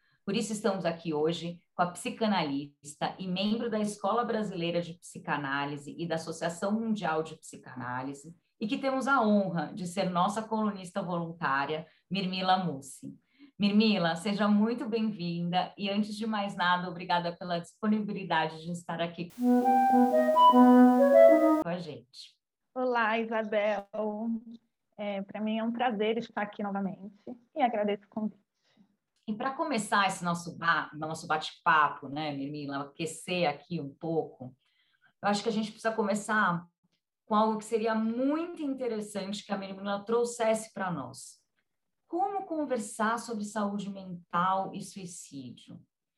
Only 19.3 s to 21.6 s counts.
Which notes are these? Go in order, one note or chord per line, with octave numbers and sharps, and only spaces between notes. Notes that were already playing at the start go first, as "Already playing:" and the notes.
B3
G5
B3
D#5
B5
B3
C#5
E5
D#4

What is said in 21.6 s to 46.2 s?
com a gente. Olá, Isabel. É, Para mim é um prazer estar aqui novamente e agradeço o convite. E para começar esse nosso, ba nosso bate-papo, né, Mirmila, aquecer aqui um pouco, eu acho que a gente precisa começar com algo que seria muito interessante que a Mirmila trouxesse para nós como conversar sobre saúde mental e suicídio?